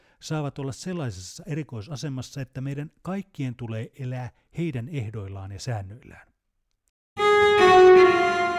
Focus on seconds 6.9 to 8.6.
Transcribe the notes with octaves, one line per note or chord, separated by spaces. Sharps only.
G#4
F#4
F4